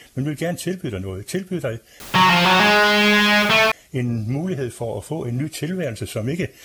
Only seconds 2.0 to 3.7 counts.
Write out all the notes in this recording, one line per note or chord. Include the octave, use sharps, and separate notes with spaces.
F#3
F3
F#3
G#3
A3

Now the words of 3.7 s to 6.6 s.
en mulighed for at få en ny tilværelse, som ikke